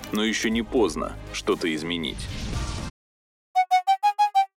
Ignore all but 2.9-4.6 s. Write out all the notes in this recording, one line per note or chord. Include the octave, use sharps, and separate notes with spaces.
F#5
F#5
G5
G#5
G#5
G5